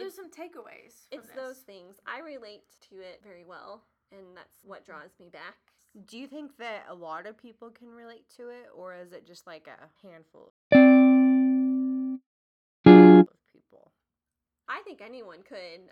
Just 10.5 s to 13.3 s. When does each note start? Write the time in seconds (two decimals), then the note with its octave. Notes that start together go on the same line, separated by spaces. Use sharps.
10.72 C4 D5
12.86 F#3 D4 F4 G#4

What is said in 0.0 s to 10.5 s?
there's some takeaways. From it's this. those things. I relate to it very well, and that's what draws me back. Do you think that a lot of people can relate to it, or is it just like a handful